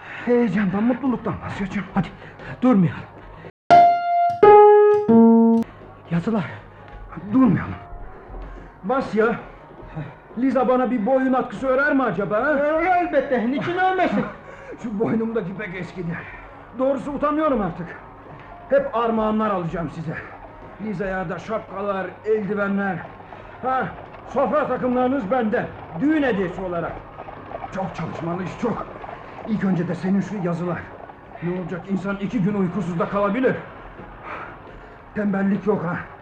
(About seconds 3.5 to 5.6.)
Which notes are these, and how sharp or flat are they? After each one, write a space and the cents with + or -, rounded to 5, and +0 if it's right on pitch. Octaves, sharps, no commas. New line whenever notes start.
F5 -10
G#4 +5
A#3 -35